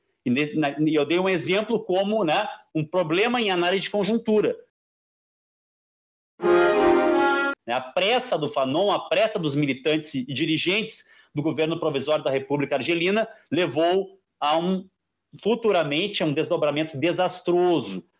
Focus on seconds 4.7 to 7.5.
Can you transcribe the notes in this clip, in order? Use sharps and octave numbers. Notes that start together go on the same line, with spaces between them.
F3 G4 G#4 D#5
C4 D#4 F4 G4
C#4